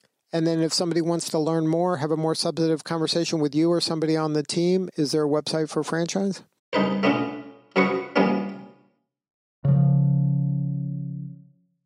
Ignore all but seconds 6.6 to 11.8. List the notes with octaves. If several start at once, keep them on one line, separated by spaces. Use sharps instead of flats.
C2 D#4 B4 C5
A3 B3 C#4 D4 F4
F#2 F3 F#4 B4 C#6 D#6
E3 F3 G3 A#3 B3 C#4
C#3 F3